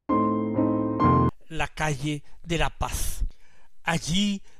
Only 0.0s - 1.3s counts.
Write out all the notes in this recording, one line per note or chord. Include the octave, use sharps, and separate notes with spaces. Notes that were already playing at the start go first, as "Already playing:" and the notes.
A2 A3 C4 D#4 C6
A2 A3 C4 D#4
F2 C3 D#3 A#3 C6